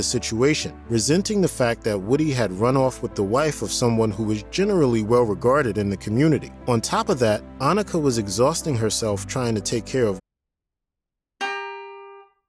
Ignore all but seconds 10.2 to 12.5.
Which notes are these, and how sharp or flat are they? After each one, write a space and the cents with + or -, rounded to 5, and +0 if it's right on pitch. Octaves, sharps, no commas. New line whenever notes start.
G4 +25 A#5 +0